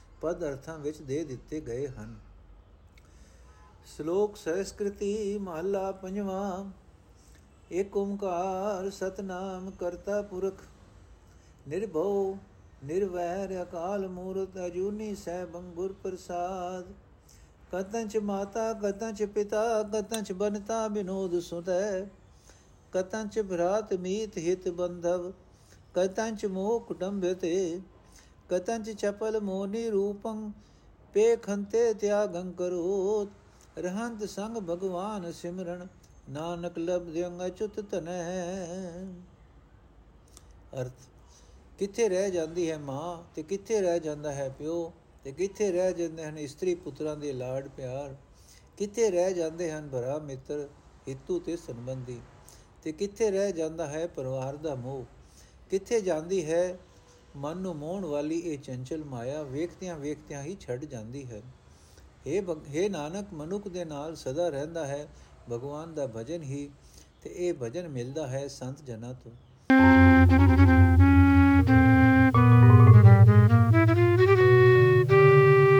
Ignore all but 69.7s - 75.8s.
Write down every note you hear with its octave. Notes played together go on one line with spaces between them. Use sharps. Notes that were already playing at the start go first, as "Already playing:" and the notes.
Already playing: C4
F2
F#2
F2
E2 C4
F#2 C#4
G2 C4
C#4
F2 C4
F2
C#4
A#2
A2 C4
A#2 B3
A#2
G2
G#2
A#2
A2
G#3
G3
G#3
A#3
E4
E4
F4
F#4
G4
B2 F#4
D3
D3 G4
C#3
D3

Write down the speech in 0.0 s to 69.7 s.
ਪਦ ਅਰਥਾਂ ਵਿੱਚ ਦੇ ਦਿੱਤੇ ਗਏ ਹਨ। ਸ਼ਲੋਕ ਸੰਸਕ੍ਰਿਤੀ ਮਹਲਾ ਪੰਜਵਾਂ। ਏਕ ਓੰਕਾਰ ਸਤਨਾਮ ਕਰਤਾ ਪੁਰਖ। ਨਿਰਭਉ, ਨਿਰਵੈਰ ਅਕਾਲ ਮੂਰਤ ਅਜੂਨੀ ਸਹਿਬੰ ਗੁਰ ਪ੍ਰਸਾਦ। ਕਤੰਚ ਮਾਤਾ ਕਤੰਚ ਪਿਤਾ ਕਤੰਚ ਬਨਤਾ ਬਿਨੋਦ ਸੁਤੈ। ਕਤੰਚ ਭਰਾਤ ਮੀਤ ਹਿਤ ਬੰਧਵ। ਕਤੰਚ ਮੋਹ ਕੁਟੰਬਤੇ ਕਤੰਚ ਚਪਲ ਮੋਨੀ ਰੂਪੰ। ਪੇਖੰਤੇ ਤਿਆਗੰ ਕਰੋਤ। ਰਹੰਤ ਸੰਗ ਭਗਵਾਨ ਸਿਮਰਨ, ਨਾਨਕ ਲਬਦਿਅੰਗ ਅਚੁਤ ਤਨੈ ਅਰਥ, ਕਿੱਥੇ ਰਹਿ ਜਾਂਦੀ ਹੈ ਮਾਂ ਤੇ ਕਿੱਥੇ ਰਹਿ ਜਾਂਦਾ ਹੈ ਪਿਓ ਤੇ ਕਿੱਥੇ ਰਹਿ ਜਾਂਦੇ ਹਨ ਇਸਤਰੀ ਪੁੱਤਰਾਂ ਦੇ ਲਾਡ ਪਿਆਰ? ਕਿੱਥੇ ਰਹਿ ਜਾਂਦੇ ਹਨ ਭਰਾ ਮਿੱਤਰ ਹਿੱਤੂ ਤੇ ਸੰਬੰਧੀ? ਤੇ ਕਿੱਥੇ ਰਹਿ ਜਾਂਦਾ ਹੈ ਪਰਿਵਾਰ ਦਾ ਮੋਹ? ਕਿੱਥੇ ਜਾਂਦੀ ਹੈ ਮਨ ਨੂੰ ਮੋਹਣ ਵਾਲੀ ਇਹ ਚੰਚਲ ਮਾਇਆ? ਵੇਖਦਿਆਂ ਵੇਖਦਿਆਂ ਹੀ ਛੱਡ ਜਾਂਦੀ ਹੈ। हे हे ਨਾਨਕ, ਮਨੁੱਖ ਦੇ ਨਾਲ ਸਦਾ ਰਹਿੰਦਾ ਹੈ, ਭਗਵਾਨ ਦਾ ਭਜਨ ਹੀ, ਤੇ ਇਹ ਭਜਨ ਮਿਲਦਾ ਹੈ ਸੰਤ ਜਨਾਂ ਤੋਂ।